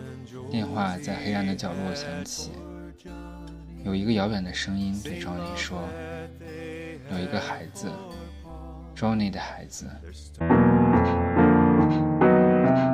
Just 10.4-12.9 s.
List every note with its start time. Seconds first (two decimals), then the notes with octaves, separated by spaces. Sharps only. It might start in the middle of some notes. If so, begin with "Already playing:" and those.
Already playing: E2
10.50 B2 F#3 A#3
10.93 F2
11.36 D3 F3 A#3
11.78 D#3
12.21 F#3 B3 D#4 F#4
12.64 C3